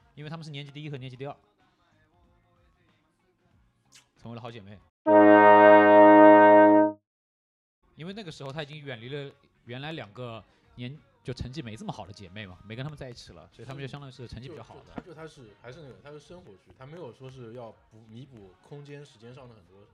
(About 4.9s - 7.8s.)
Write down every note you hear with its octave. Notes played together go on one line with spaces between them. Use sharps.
G#2 D#4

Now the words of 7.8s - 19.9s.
因为那个时候她已经远离了原来两个年就成绩没这么好的姐妹嘛，没跟她们在一起了，所以她们就相当于是成绩比较好他的。就她是还是那个，她是生活剧，她没有说是要补弥补空间时间上的很多